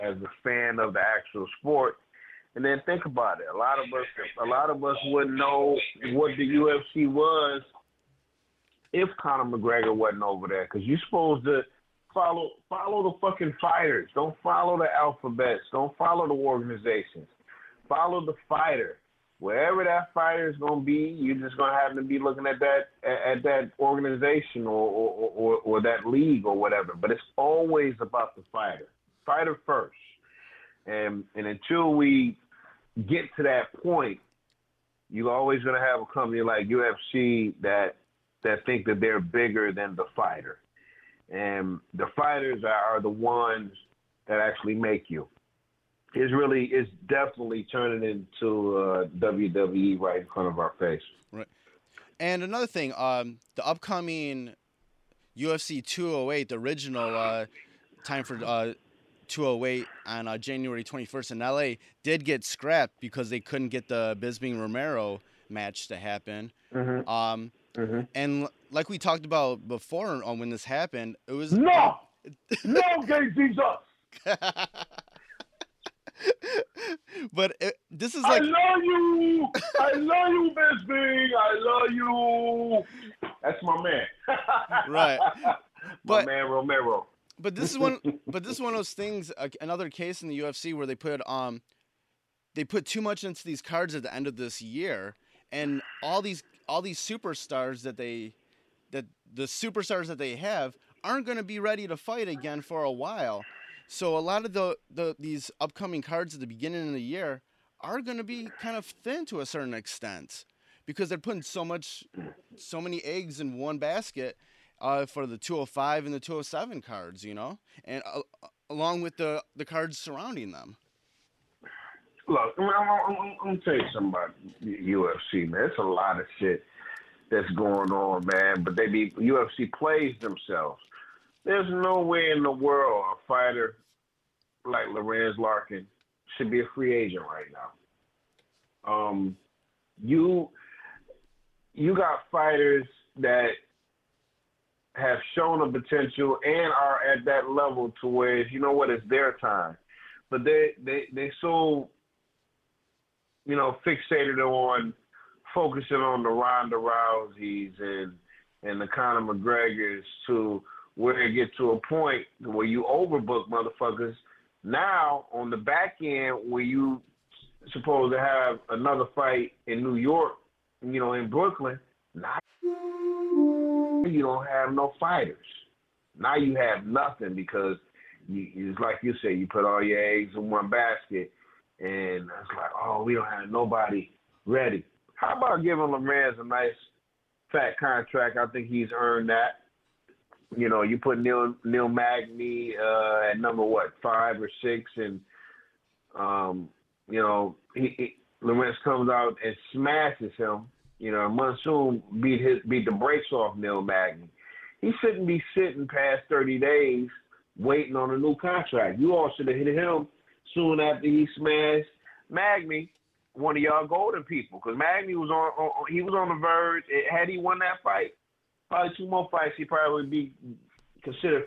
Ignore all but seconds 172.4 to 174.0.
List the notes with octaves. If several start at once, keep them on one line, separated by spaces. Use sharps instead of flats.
F4
D4